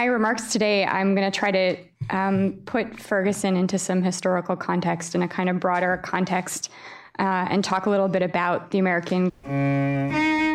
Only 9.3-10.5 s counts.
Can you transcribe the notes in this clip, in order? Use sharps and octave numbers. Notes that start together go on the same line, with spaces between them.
C#3
D#4